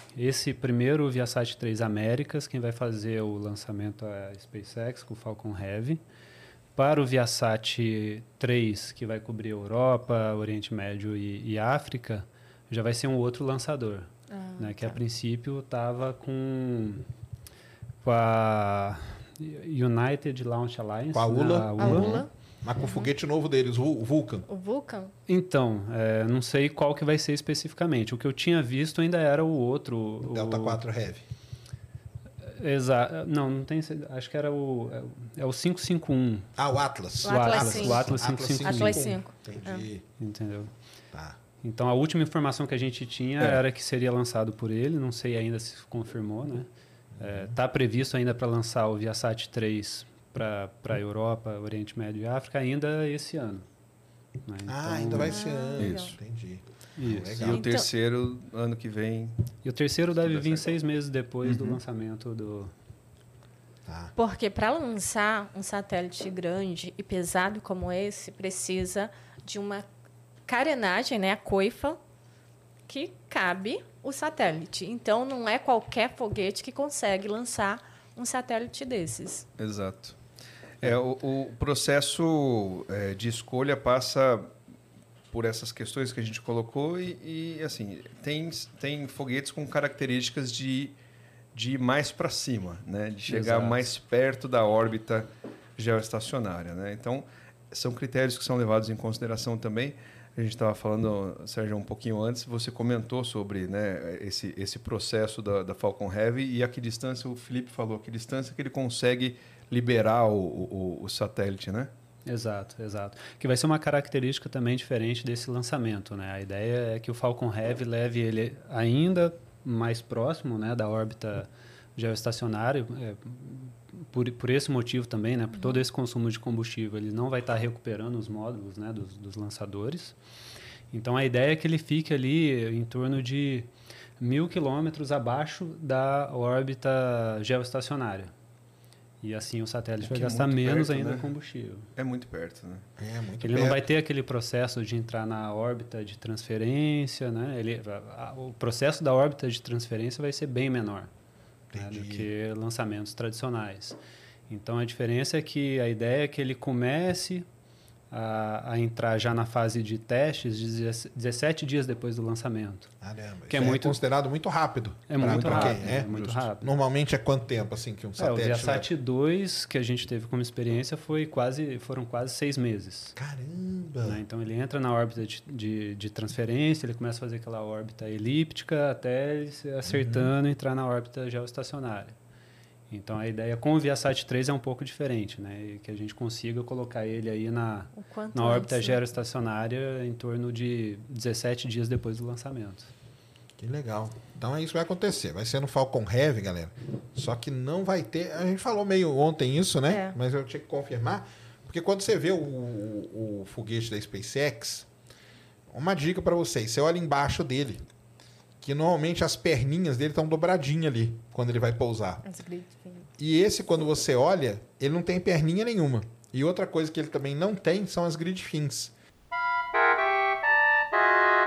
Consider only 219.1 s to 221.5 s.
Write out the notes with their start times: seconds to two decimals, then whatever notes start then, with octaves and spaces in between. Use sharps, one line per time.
219.32 F5 B5
219.74 F4 G#4 A#4 E5 F#5 G5
219.98 G4 E5 G5 C#6
220.43 D5 A5 A#5
220.92 F4 F#4 G#4 D#5 E5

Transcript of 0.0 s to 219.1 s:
esse primeiro Viasat 3 Américas, quem vai fazer o lançamento é a SpaceX com o Falcon Heavy. Para o Viasat 3, que vai cobrir Europa, Oriente Médio e, e África, já vai ser um outro lançador, Ah, né, que a tá. princípio estava com com a United Launch Alliance. Com a né, ULA. A ULA, Mas com o foguete novo deles, o Vulcan. o Vulcan. Então, é, não sei qual que vai ser especificamente. O que eu tinha visto ainda era o outro. o- Delta 4 Heavy. Exato. Não, não tem. Acho que era o. é o- É o 551, Ah, o Atlas. O Atlas cinco. O Atlas 551. Atlas 5. Entendi. Entendeu? Tá. Então a última informação que a gente tinha É. era que seria lançado por ele, não sei ainda se confirmou, né? Está previsto ainda para lançar o Viasat 3 para a Europa, Oriente Médio e África ainda esse ano. né? Ah, Então, ainda vai ser Ah, ano. Isso. Entendi. Isso. E o Então- terceiro, ano que vem. E o terceiro deve vir seis meses depois do Uhum. lançamento do. Tá. Porque para lançar um satélite grande e pesado como esse, precisa de uma carenagem, né, a coifa, que cabe o satélite. Então, não é qualquer foguete que consegue lançar um satélite desses. Exato. É, o, o processo é, de escolha passa por essas questões que a gente colocou e, e, assim, tem, tem foguetes com características de, de ir mais para cima, né? de chegar Exato. mais perto da órbita geoestacionária. Né? Então, são critérios que são levados em consideração também. A gente estava falando, Sérgio, um pouquinho antes, você comentou sobre né, esse, esse processo da, da Falcon Heavy e a que distância, o Felipe falou, a que distância que ele consegue liberar o, o, o satélite, né? Exato, exato. Que vai ser uma característica também diferente desse lançamento, né? A ideia é que o Falcon Heavy leve ele ainda mais próximo, né, da órbita geoestacionária, é, por, por esse motivo também, né, por todo esse consumo de combustível, ele não vai estar recuperando os módulos, né, dos, dos lançadores. Então a ideia é que ele fique ali em torno de mil quilômetros abaixo da órbita geoestacionária. E assim o satélite O vai que é gastar menos perto, ainda né? combustível. É muito perto, né? É muito Ele não perto. vai ter aquele processo de entrar na órbita de transferência, né? Ele, a- a- o processo da órbita de transferência vai ser bem menor né, do que lançamentos tradicionais. Então a diferença é que a ideia é que ele comece a, a entrar já na fase de testes de 17 dias depois do lançamento. Caramba. Que é isso muito- considerado muito rápido. É Pra- muito pra quem rápido, é? é muito rápido. Normalmente é quanto tempo assim que um É, o satélite Viasat 2 que a gente teve como experiência foi quase, foram quase seis meses. Caramba. né? Então ele entra na órbita de, de, de transferência, ele começa a fazer aquela órbita elíptica até ele se acertando e entrar na órbita geoestacionária. Então a ideia com o Viasat 3 é um pouco diferente, né? E que a gente consiga colocar ele aí na, na órbita antes, né? geoestacionária em torno de 17 dias depois do lançamento. Que legal. Então é isso que vai acontecer. Vai ser no Falcon Heavy, galera. Só que não vai ter. A gente falou meio ontem isso, né? É. Mas eu tinha que confirmar. Porque quando você vê o, o, o foguete da SpaceX, uma dica para vocês: você olha embaixo dele. Que normalmente as perninhas dele estão dobradinhas ali quando ele vai pousar. Fin. E esse, quando você olha, ele não tem perninha nenhuma. E outra coisa que ele também não tem são as grid fins.